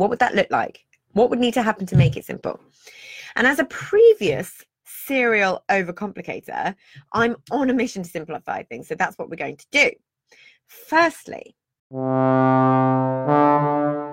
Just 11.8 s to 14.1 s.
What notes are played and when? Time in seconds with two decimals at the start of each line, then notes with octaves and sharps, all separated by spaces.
11.93 C3
13.26 D3
13.59 D3